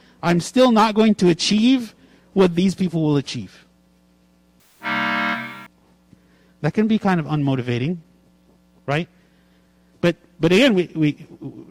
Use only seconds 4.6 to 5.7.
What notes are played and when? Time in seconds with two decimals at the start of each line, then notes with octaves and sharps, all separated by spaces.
4.82 C3 G3 A#3 D#4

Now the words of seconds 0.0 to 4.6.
I'm still not going to achieve what these people will achieve.